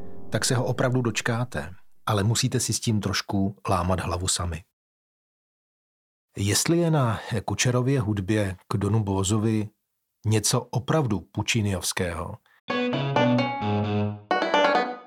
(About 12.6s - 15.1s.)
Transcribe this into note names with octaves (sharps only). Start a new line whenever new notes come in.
B3 C#5
C#3 E4
B2 D4
C#4
G#2
G#2
F#4
E4
D4
C#4
B3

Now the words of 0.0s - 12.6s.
tak se ho opravdu dočkáte, ale musíte si s tím trošku lámat hlavu sami. Jestli je na Kučerově hudbě k Donu Bózovi něco opravdu pučíniovského,